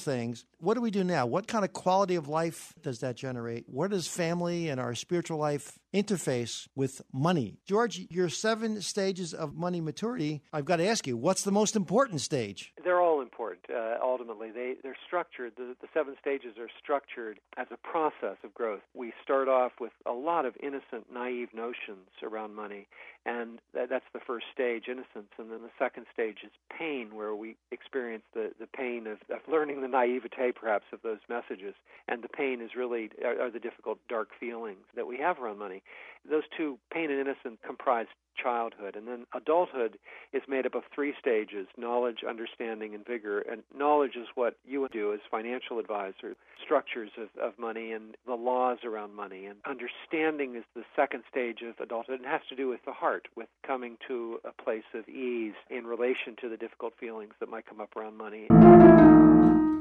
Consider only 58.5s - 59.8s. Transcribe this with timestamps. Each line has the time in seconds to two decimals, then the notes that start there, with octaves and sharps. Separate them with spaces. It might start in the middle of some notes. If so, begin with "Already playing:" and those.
Already playing: A#1 G#2 E3 A3
58.61 F4
58.80 E4
58.98 D#4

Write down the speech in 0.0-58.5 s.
things, what do we do now? What kind of quality of life does that generate? Where does family and our spiritual life interface with money? George, your seven stages of money maturity, I've got to ask you, what's the most important stage? They're all important. Uh, ultimately, they they're structured. The, the seven stages are structured as a process of growth. We start off with a lot of innocent, naive notions around money, and that, that's the first stage, innocence. And then the second stage is pain, where we experience the the pain of, of learning the naivete, perhaps, of those messages. And the pain is really are, are the difficult, dark feelings that we have around money. Those two, pain and innocence, comprise childhood. And then adulthood is made up of three stages knowledge, understanding, and vigor. And knowledge is what you do as financial advisor, structures of, of money and the laws around money. And understanding is the second stage of adulthood and has to do with the heart, with coming to a place of ease in relation to the difficult feelings that might come up around money.